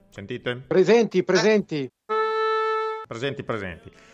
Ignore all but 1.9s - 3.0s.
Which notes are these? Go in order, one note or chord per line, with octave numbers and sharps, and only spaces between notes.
A4